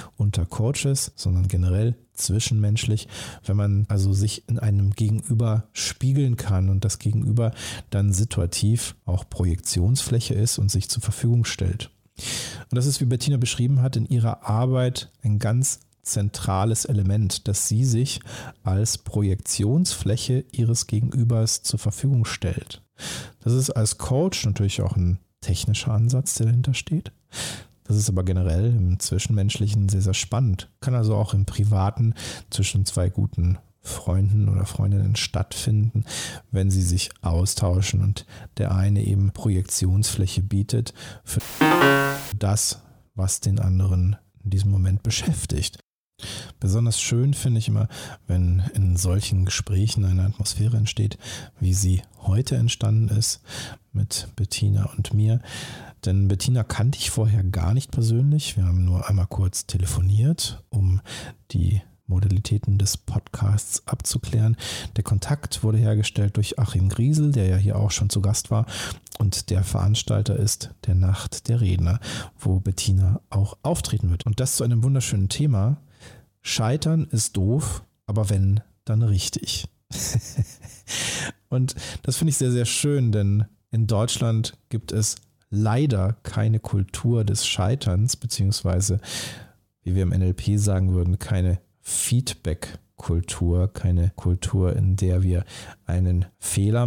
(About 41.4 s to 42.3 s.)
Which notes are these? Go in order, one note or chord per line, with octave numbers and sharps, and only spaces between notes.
D#3
F3
C#3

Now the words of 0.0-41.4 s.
unter Coaches, sondern generell zwischenmenschlich, wenn man also sich in einem Gegenüber spiegeln kann und das Gegenüber dann situativ auch Projektionsfläche ist und sich zur Verfügung stellt. Und das ist, wie Bettina beschrieben hat, in ihrer Arbeit ein ganz zentrales Element, dass sie sich als Projektionsfläche ihres Gegenübers zur Verfügung stellt. Das ist als Coach natürlich auch ein technischer Ansatz, der dahinter steht. Das ist aber generell im Zwischenmenschlichen sehr, sehr spannend. Kann also auch im Privaten zwischen zwei guten Freunden oder Freundinnen stattfinden, wenn sie sich austauschen und der eine eben Projektionsfläche bietet für